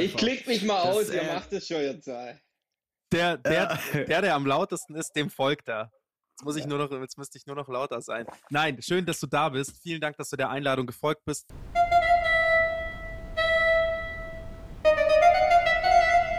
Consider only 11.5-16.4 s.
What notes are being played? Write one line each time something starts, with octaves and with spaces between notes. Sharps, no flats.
F5
F5
E5
F5
E5
E5
D#5
D5
D#5
F5
F#5
F5
E5
F#5
F5
E5
F5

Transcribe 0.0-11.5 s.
Ich klick mich mal Das, aus, ihr äh, macht es schon jetzt zwei. Der, der, der, der am lautesten ist, dem folgt er. Jetzt muss ich nur noch, jetzt müsste ich nur noch lauter sein. Nein, schön, dass du da bist. Vielen Dank, dass du der Einladung gefolgt bist.